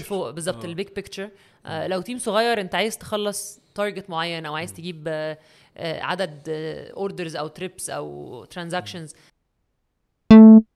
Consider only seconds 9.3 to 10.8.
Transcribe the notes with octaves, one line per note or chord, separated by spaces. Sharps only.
A3